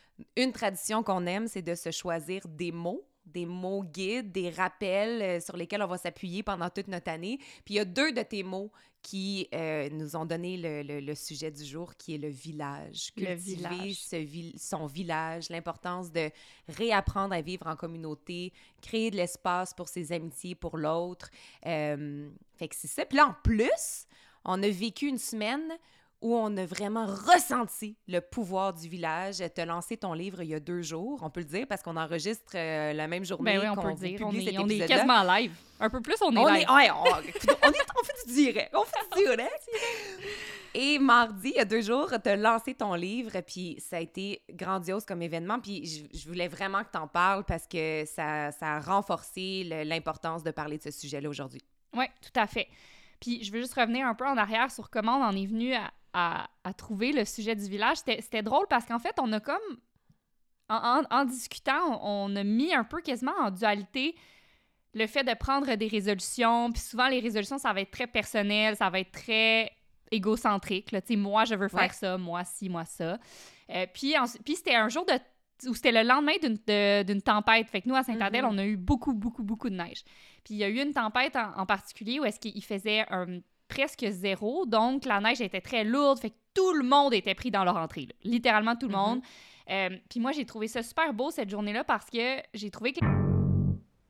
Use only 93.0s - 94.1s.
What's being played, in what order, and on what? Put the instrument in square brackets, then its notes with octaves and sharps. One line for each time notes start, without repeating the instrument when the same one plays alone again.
[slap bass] F#1 G2